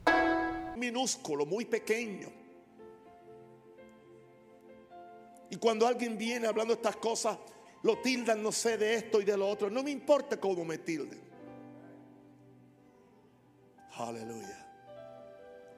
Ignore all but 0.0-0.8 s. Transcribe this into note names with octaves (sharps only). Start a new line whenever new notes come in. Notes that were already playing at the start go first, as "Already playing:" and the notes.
E4 F#4